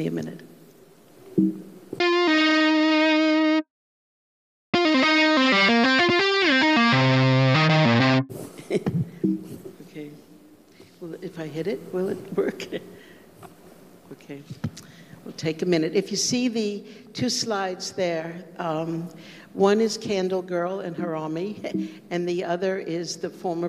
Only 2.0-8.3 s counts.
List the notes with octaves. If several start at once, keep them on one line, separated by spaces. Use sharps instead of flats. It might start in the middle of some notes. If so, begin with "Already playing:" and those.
Already playing: F4
D#4
F4
D#4
C4
D#4
C4
G3
A#3
C4
F4
F4
G4
C4
D#4
A#3
C3
D#3
D#3
A#2
C3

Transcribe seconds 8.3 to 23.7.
okay. Well, if I hit it, will it work? okay. We'll take a minute. If you see the two slides there, um, one is Candle Girl and Harami, and the other is the former